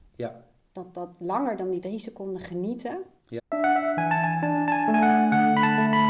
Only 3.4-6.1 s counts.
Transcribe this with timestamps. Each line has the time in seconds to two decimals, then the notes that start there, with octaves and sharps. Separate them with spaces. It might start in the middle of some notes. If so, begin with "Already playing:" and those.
3.52 D4 E5
3.64 F#5
3.76 E5
3.97 E3 G#5
4.11 A5
4.24 G#5
4.42 D4 A5
4.68 A5
4.72 G#5
4.88 A3
4.94 G#5
5.03 F#5
5.32 D3 F#5
5.57 B5
5.63 A5
5.78 A3
5.93 B5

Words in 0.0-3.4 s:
ja, Dat, dat langer dan die drie seconden genieten. Ja.